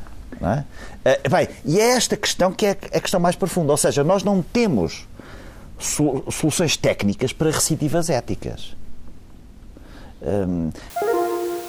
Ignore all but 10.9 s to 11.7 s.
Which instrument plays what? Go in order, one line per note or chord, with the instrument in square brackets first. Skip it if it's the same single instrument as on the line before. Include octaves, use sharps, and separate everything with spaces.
[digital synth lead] F5
G#4
A#4
F4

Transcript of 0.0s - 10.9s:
É? Eh, bem, e é esta questão que é a questão mais profunda. Ou seja, nós não temos so- soluções técnicas para recidivas éticas. Hum,